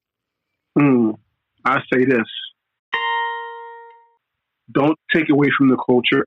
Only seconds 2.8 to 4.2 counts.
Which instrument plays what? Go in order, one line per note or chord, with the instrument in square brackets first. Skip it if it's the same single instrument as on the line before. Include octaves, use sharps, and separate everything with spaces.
[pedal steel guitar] A#4 A#5 C6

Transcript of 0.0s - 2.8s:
Hmm. I say this: